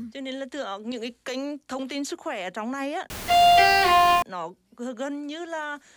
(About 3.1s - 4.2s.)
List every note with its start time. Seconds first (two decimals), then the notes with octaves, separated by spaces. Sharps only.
3.28 F5
3.57 G4
3.86 F4